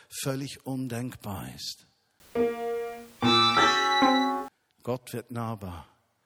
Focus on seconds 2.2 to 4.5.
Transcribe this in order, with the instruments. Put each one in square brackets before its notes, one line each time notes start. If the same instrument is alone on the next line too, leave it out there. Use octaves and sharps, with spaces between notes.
[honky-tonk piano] A#3
[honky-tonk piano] A#2 [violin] D6 E6
[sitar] C#4 F#4 G#4 [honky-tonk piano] E6 G6 A6 [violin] B6
[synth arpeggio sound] C4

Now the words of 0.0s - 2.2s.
völlig undenkbar ist.